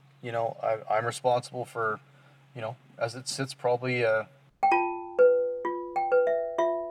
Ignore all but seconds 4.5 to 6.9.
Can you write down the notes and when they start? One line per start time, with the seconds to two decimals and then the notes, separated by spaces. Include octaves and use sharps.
4.63 G5
4.71 F4 A5
5.19 B4
5.65 F4
5.96 G5
6.12 B4
6.27 E5
6.58 F4 E5